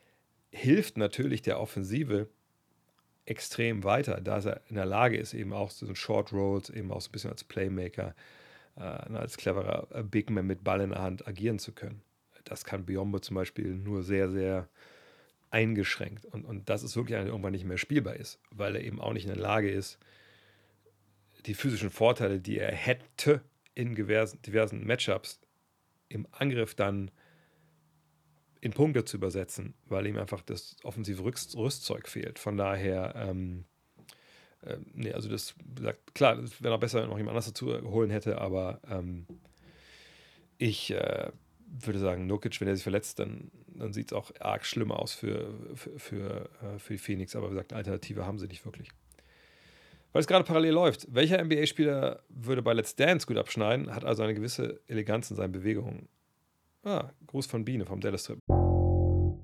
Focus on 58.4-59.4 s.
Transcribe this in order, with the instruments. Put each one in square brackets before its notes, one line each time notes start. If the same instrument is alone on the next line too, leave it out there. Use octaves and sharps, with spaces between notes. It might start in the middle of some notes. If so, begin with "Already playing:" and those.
[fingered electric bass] F1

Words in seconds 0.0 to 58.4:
hilft natürlich der Offensive extrem weiter, da er in der Lage ist, eben auch so Short Rolls, eben auch so ein bisschen als Playmaker, äh, als cleverer äh, Big Man mit Ball in der Hand agieren zu können. Das kann Biombo zum Beispiel nur sehr, sehr eingeschränkt. Und, und das ist wirklich einer, der irgendwann nicht mehr spielbar ist, weil er eben auch nicht in der Lage ist, die physischen Vorteile, die er hätte in diversen, Matchups, im Angriff dann in Punkte zu übersetzen, weil ihm einfach das offensive Rüstzeug fehlt. Von daher, ähm, äh, nee, also das, klar, es wäre noch besser, wenn noch jemand anders dazu holen hätte, aber ähm, ich äh, würde sagen, Nukic, wenn er sich verletzt, dann, dann sieht es auch arg schlimm aus für, für, für, äh, für die Phoenix, aber wie gesagt, Alternative haben sie nicht wirklich. Weil es gerade parallel läuft. Welcher NBA-Spieler würde bei Let's Dance gut abschneiden, hat also eine gewisse Eleganz in seinen Bewegungen. Ah, Gruß von Biene vom Dallas Trip.